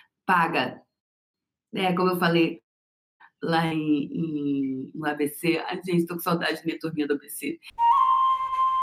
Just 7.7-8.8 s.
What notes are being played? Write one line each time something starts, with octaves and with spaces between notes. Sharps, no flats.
A#5
C#6
C6
C6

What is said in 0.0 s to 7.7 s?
paga, é, como eu falei lá em, em, no ABC, a gente, estou com saudade da minha turminha do ABC,